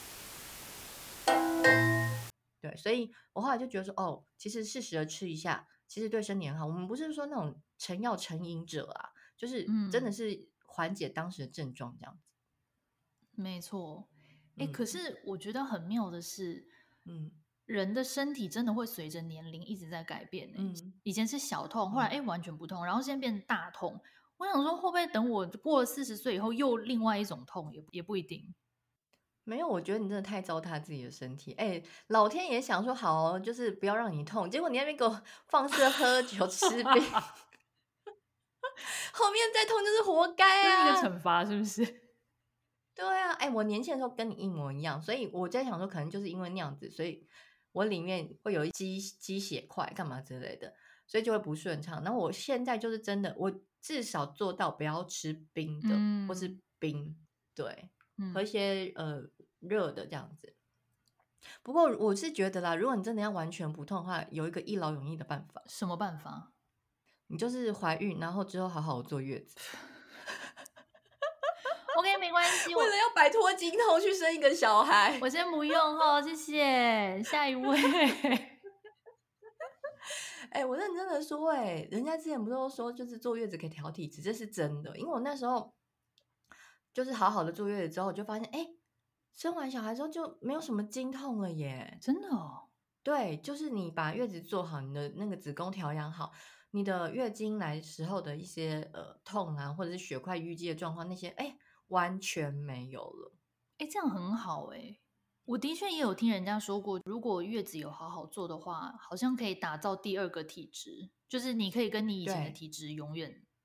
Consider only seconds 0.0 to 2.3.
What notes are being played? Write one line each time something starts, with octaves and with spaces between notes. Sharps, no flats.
C4 E4 F5 G#5 F#6
A#2 C5 G#5 A#6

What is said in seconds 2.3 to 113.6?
对，所以我后来就觉得说，哦，其实适时的吃一下，其实对身体很好。我们不是说那种成药成瘾者啊，就是真的是缓解当时的症状这样子。嗯、没错，哎、欸，可是我觉得很妙的是，嗯。人的身体真的会随着年龄一直在改变。嗯，以前是小痛，后来哎完全不痛，然后现在变大痛。我想说，会不会等我过了四十岁以后，又另外一种痛？也也不一定。没有，我觉得你真的太糟蹋自己的身体。哎，老天爷想说好，就是不要让你痛，结果你那边给我放肆喝酒吃冰，后面再痛就是活该啊！这是一个惩罚，是不是？对啊，哎，我年轻的时候跟你一模一样，所以我在想说，可能就是因为那样子，所以。我里面会有一积积血块，干嘛之类的，所以就会不顺畅。然后我现在就是真的，我至少做到不要吃冰的，嗯、或是冰，对，嗯、喝一些呃热的这样子。不过我是觉得啦，如果你真的要完全不痛的话，有一个一劳永逸的办法。什么办法？你就是怀孕，然后之后好好坐月子。OK，没关系。为了要摆脱经痛去生一个小孩，我先不用哦，谢谢。下一位。哎、欸，我认真的说，哎，人家之前不是都说，就是坐月子可以调体质，这是真的。因为我那时候就是好好的坐月子之后，就发现，哎、欸，生完小孩之后就没有什么经痛了耶，真的哦。对，就是你把月子做好，你的那个子宫调养好，你的月经来时候的一些呃痛啊，或者是血块淤积的状况，那些哎。欸完全没有了，哎，这样很好哎。我的确也有听人家说过，如果月子有好好做的话，好像可以打造第二个体质，就是你可以跟你以前的体质永远